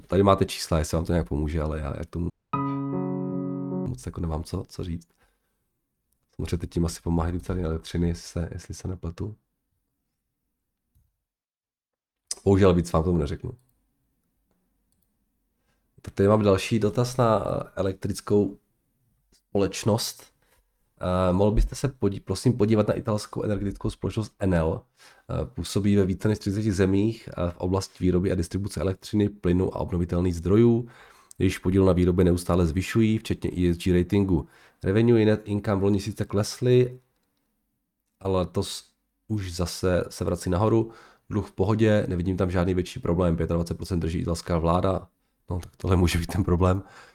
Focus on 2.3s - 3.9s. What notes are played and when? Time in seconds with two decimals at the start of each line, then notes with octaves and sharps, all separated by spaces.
2.53 C#3 B5 D#6
2.93 F#3
3.32 C#3
3.71 F#3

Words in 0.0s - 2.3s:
Tady máte čísla, jestli vám to nějak pomůže, ale já, já tomu